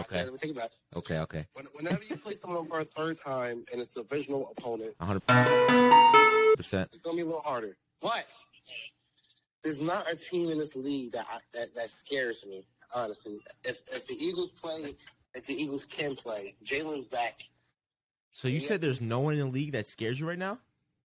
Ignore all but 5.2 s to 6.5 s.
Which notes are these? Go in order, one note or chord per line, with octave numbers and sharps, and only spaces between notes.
B2
B4
B3
A#5
A4